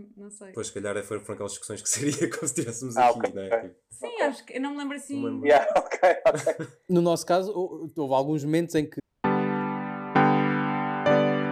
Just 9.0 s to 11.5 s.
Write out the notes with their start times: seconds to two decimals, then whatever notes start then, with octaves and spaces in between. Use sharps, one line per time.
9.24 D3 G3 B3 A5
10.15 D3 G3 B3 G5
11.06 D3 G3 B3 D5